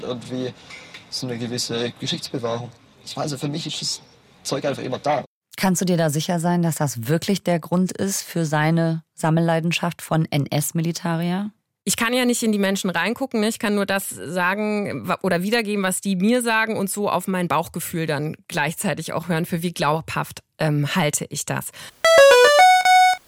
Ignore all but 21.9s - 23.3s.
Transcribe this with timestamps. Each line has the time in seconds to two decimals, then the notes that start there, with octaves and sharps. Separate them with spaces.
22.05 E5
22.18 C#5
22.31 B4
22.44 D5
22.59 F#5
22.85 F#5